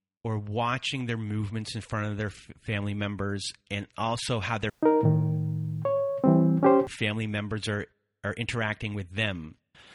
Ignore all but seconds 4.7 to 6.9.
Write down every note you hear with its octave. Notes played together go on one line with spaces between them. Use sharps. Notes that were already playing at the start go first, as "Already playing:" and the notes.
D#4 A#4
A2 D#3
C#5
E3 G3 C4
C#4 G4 C5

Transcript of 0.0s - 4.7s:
or watching their movements in front of their f- family members and also how their